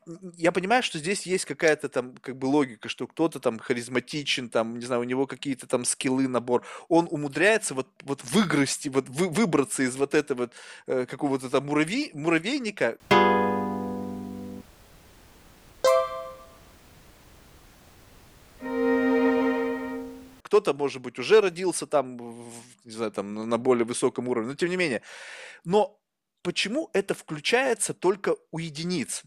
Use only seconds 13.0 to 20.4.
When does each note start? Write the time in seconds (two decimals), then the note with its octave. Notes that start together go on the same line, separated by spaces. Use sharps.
13.11 G2 B3 F4 G#4
15.84 C5 E5 C6 D6
18.61 C4 A#4 D#5